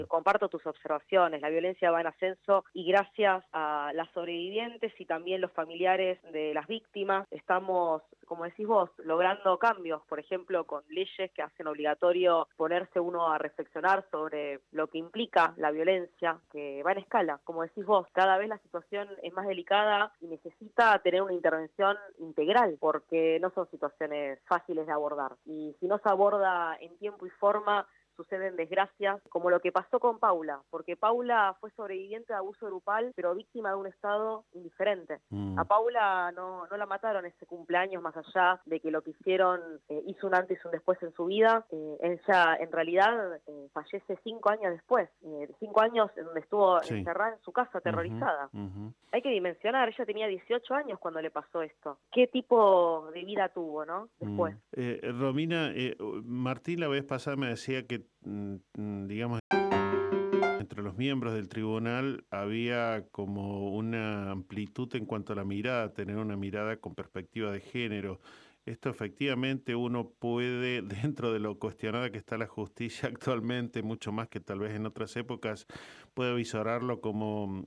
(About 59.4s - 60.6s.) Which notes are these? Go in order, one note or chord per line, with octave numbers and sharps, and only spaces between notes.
G3 G5
G2 A#5
G3
G3
G3
F5